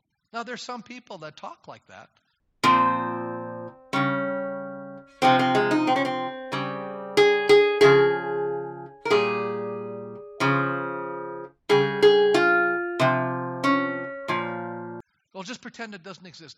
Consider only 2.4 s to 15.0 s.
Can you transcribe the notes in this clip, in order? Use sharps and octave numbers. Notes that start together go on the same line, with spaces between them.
A#2 F3 C4
C#3 G3 C#4
C3 F3 C4
C4
G#3
D#4
C4
C#4
C4
C#3 G3
G#4
G#4
C#3 F3 G#4
A#4
A#2 G3 G#4
C#3 F3
C#3 G3 G#4
G#4
F4
C3 F3
C#4
A#2 F3